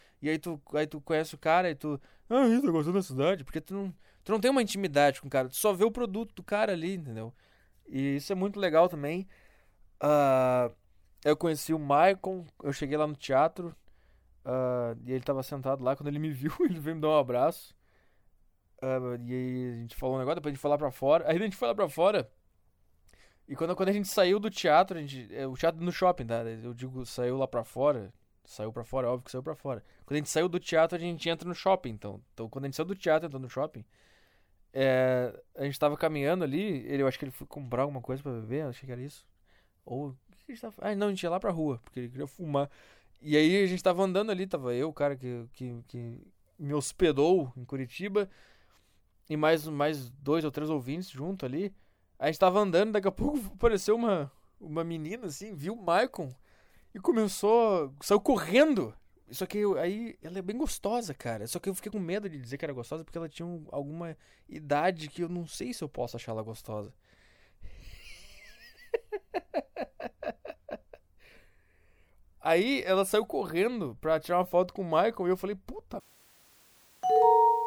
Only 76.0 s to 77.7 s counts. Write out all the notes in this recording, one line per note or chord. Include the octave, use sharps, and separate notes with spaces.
F#5
A4
A#4
A#5